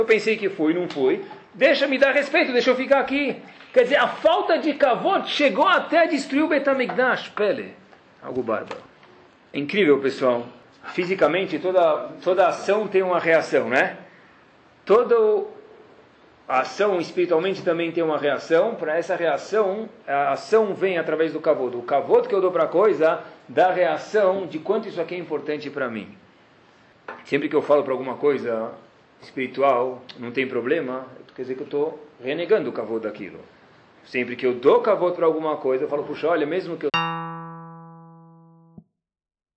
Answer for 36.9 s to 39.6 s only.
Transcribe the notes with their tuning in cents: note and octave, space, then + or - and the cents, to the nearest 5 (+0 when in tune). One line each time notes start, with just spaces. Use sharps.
E3 +0 A#5 -15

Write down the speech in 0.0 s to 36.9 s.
Eu pensei que fui, não fui. Deixa me dar respeito, deixa eu ficar aqui. Quer dizer, a falta de kavod chegou até a destruir o Betamigdash. Pele. Algo bárbaro. É incrível, pessoal. Fisicamente, toda, toda ação tem uma reação, né? Toda ação espiritualmente também tem uma reação. Para essa reação, a ação vem através do kavod. O kavod que eu dou para a coisa dá reação de quanto isso aqui é importante para mim. Sempre que eu falo para alguma coisa espiritual, não tem problema, quer dizer que eu estou renegando o kavod daquilo. Sempre que eu dou kavod para alguma coisa, eu falo, puxa, olha, mesmo que eu